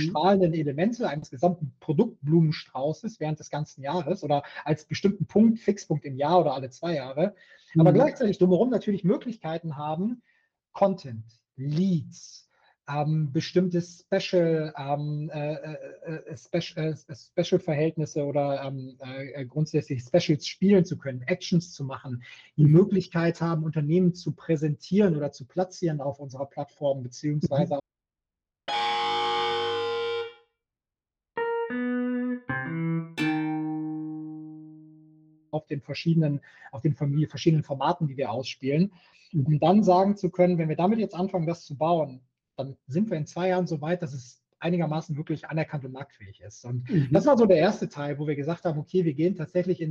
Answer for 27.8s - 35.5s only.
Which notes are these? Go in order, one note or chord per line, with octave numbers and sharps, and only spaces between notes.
A#4 G#5
A#4
B3
C3
E3
D#3 G5 A5